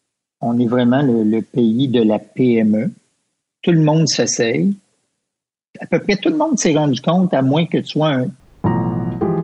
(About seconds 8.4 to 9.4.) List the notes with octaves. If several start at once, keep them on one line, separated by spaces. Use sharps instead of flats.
A1 B2 F3 F#3 A#5
E3 F3 G#3 G4 G#4